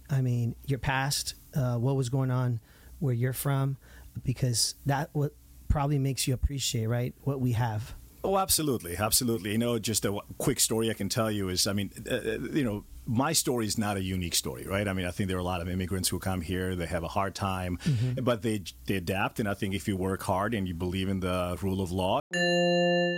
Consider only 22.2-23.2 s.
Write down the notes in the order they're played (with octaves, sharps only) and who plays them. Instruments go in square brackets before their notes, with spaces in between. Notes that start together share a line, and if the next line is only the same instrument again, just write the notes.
[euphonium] F3 [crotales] A6 F7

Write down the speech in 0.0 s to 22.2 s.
I mean, your past, uh, what was going on where you're from, because that what probably makes you appreciate, right, what we have. Oh, absolutely, absolutely. You know, just a quick story I can tell you is, I mean, uh, uh you know, my story is not a unique story, right? I mean, I think there are a lot of immigrants who come here, they have a hard time, mm-hmm. but they they adapt. And I think if you work hard and you believe in the rule of law,